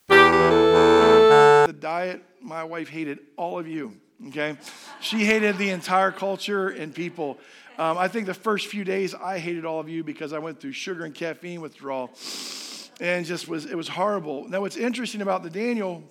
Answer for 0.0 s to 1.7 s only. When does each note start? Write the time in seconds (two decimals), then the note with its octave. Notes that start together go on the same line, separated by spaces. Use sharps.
0.10 E2 G4
0.31 G4
0.40 E3
0.50 A4
0.71 E2
1.00 A3
1.30 D3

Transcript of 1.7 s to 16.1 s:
the diet, my wife hated all of you, okay? She hated the entire culture and people. Um, I think the first few days I hated all of you because I went through sugar and caffeine withdrawal and just was, it was horrible. Now, what's interesting about the Daniel